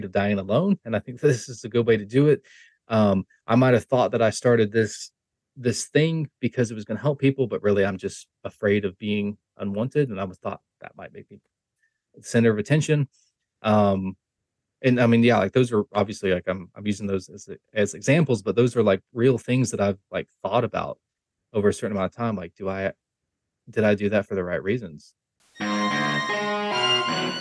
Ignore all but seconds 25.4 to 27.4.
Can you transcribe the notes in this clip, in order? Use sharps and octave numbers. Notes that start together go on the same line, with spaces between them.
G#2 C6 A#6
D2
G#4 D#5
F#4 B5 C6 F6
E2 F#3 F#6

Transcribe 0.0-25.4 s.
of dying alone, and I think this is a good way to do it. Um, I might have thought that I started this this thing because it was going to help people, but really I'm just afraid of being unwanted, and I was thought that might make me center of attention. Um, and I mean, yeah, like those are obviously like I'm I'm using those as as examples, but those are like real things that I've like thought about over a certain amount of time. Like, do I did I do that for the right reasons?